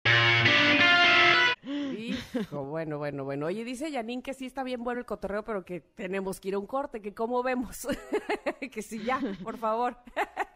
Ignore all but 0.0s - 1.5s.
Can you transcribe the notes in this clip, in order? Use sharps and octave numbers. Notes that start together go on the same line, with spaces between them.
A#2
B3 D4
F4
F4 E5
B4